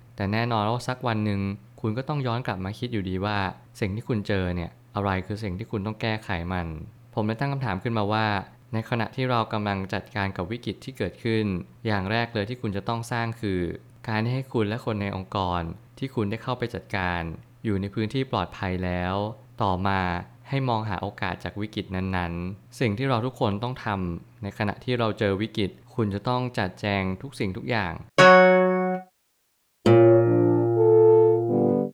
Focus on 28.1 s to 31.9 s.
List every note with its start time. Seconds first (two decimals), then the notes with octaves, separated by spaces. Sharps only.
28.18 F#3 F#4 C#5
29.86 A#2 F4 C#5
30.26 F3 D4
30.77 A4
31.49 D3 G3 B3